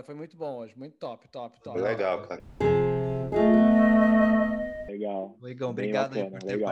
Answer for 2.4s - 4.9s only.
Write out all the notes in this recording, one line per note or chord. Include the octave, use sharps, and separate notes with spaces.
C3 F3 G#4
A3 F4 F#4 G#4 D#5
B3